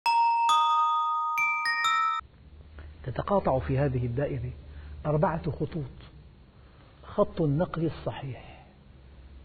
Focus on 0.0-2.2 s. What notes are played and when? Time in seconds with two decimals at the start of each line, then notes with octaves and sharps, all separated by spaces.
0.06 A#5
0.49 D#6
1.38 D7
1.65 A#6
1.84 E6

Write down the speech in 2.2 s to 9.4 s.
تتقاطع في هذه الدائرة أربعة خطوط. خط النقل الصحيح.